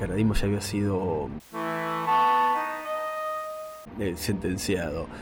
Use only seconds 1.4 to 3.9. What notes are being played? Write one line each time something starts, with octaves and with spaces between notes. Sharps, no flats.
E3 A3
B3 A5 C#6
D#4
D#5